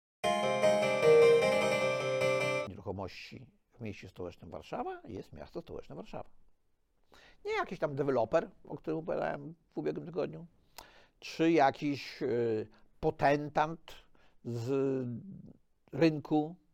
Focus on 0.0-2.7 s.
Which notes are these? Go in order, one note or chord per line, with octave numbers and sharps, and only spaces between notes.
G#3 F4
C3
G#3 D#4
C3 D4
D#3 D4
C3 C4
G#3 C4
D4
C3 D#4
D4
C3
C3
C3 D4
C3 D4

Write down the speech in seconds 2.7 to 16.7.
nieruchomości w mieście stołecznym Warszawa jest miasto stołeczne Warszawa. Nie jakiś tam deweloper, o którym opowiadałem w ubiegłym tygodniu, czy jakiś y, potentant z rynku